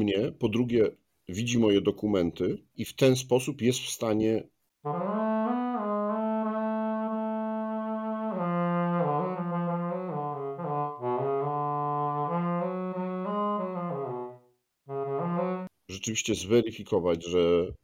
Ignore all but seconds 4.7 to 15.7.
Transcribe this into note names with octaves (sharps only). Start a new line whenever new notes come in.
D3
F3
F#3
G#3
A3
B3
G#3
A3
A3
A3
F#3
F3
D3
F#3
F3
F3
F3
F#3
D3
C#3
F3
D3
B2
C#3
D3
F3
F#3
F#3
G#3
F#3
F3
C#3
B2
C#3
C#3
F3
F#3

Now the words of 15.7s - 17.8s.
rzeczywiście zweryfikować, że